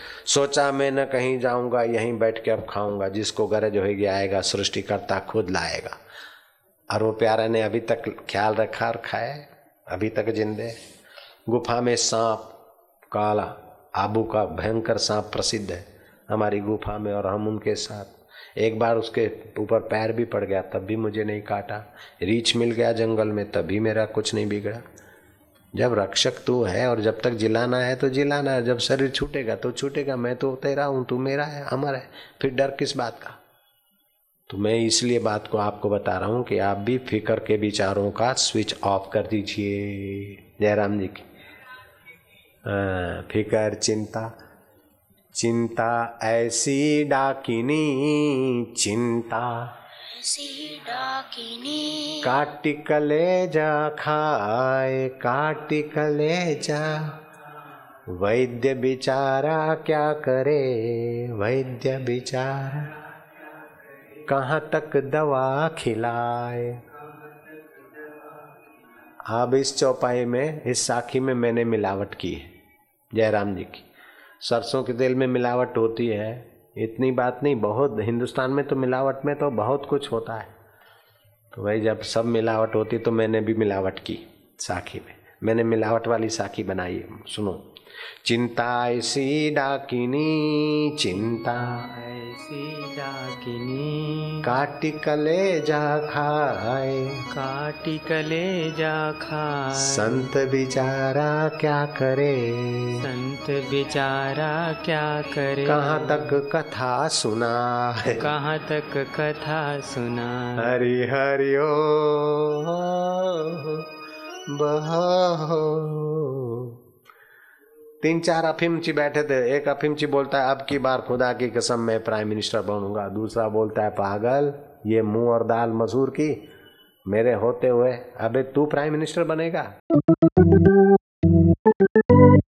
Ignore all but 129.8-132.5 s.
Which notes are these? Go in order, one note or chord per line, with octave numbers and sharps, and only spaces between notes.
E4
D3 D4
E3 E4
E3 E4
F#2 E3 F#3 F#4
G3 G4
G3 G4
F#2 E3
A3 A4
G3 G4
A3 A4
G2 D3 B3 B4